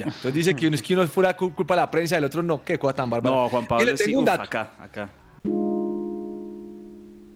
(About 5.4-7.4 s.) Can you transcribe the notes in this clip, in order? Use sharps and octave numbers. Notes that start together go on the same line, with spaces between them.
G#3 D4 D#4 F4